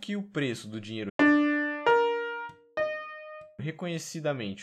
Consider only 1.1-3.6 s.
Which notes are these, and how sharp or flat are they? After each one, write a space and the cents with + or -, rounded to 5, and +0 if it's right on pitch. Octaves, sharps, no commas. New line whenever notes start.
D4 +5
A#4 +15
D#5 -20